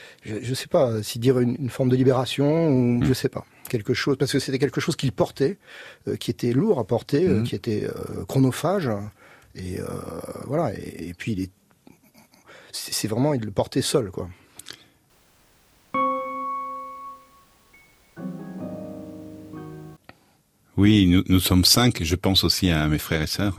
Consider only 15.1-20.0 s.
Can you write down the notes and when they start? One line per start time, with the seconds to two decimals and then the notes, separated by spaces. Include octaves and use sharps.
15.94 C4 C#6
17.74 C#7
18.16 E3 F#3 G3 C4 C#5 F#6
18.38 D#4 G#4 C#6
18.58 D#2 G#2 C4 D4 D#5
19.53 D#3 F#4 C#6 D#6 G6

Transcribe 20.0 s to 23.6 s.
Oui, nous, nous sommes cinq. Je pense aussi à mes frères et sœurs.